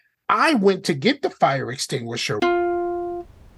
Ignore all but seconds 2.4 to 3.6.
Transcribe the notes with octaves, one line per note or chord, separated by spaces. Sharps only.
F4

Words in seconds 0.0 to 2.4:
I went to get the fire extinguisher.